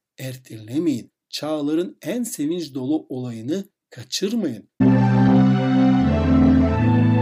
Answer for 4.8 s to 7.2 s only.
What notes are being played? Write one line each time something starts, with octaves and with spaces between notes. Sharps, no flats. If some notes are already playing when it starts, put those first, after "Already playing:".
Already playing: B2 G3 C4 A5
G5
C3 G3 C4 F#5
F#5
E2 D3 A3 C4 E5
A2 E3 B3 A5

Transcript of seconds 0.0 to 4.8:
ertelemeyin. Çağların en sevinç dolu olayını kaçırmayın.